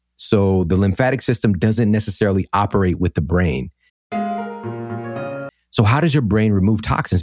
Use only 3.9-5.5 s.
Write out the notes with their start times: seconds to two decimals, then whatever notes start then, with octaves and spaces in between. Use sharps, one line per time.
4.12 G#3 F5
4.38 A#4
4.63 A#2
4.90 A#2
5.04 C#5
5.16 C#3 D#5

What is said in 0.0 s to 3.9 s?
So the lymphatic system doesn't necessarily operate with the brain.